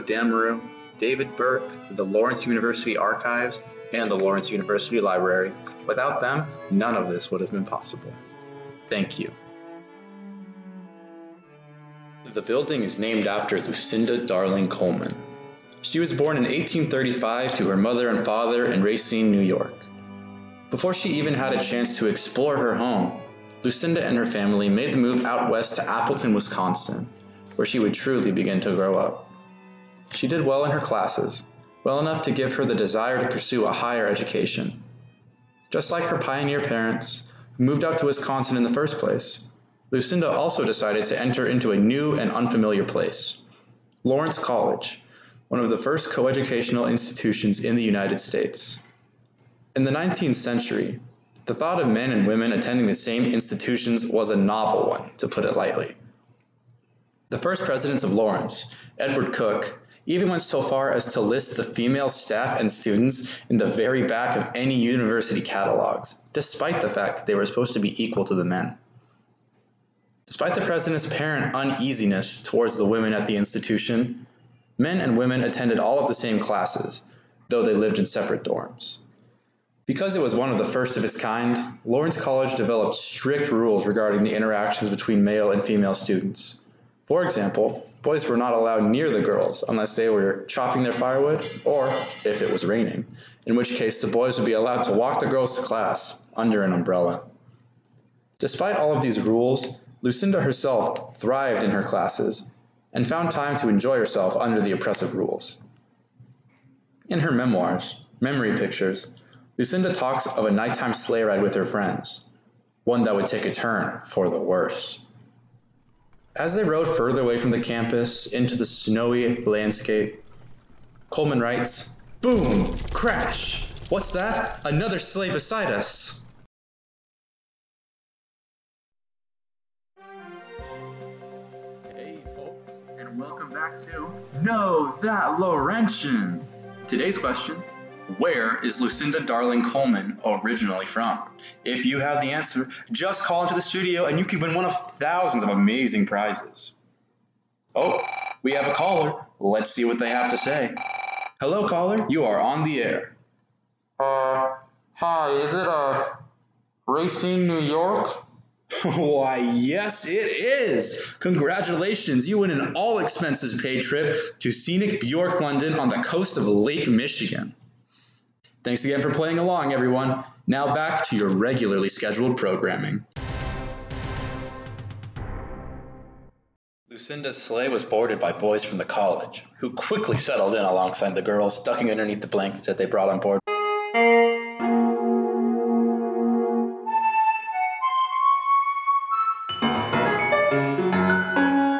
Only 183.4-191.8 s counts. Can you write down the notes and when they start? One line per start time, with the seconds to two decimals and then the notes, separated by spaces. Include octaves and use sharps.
183.47 G#4
183.94 A#3
184.60 A#3 F4 F#4 G#4
186.85 A5
187.00 A5
187.33 A5
187.51 F#5
187.81 C6
188.09 C#6
189.10 E6
189.49 F#7
189.62 D2
189.75 A1
189.93 B1
190.05 G#4
190.19 C#7
190.32 D5
190.51 C#3
190.78 F#3
190.93 F#2
191.10 F#6
191.36 C#4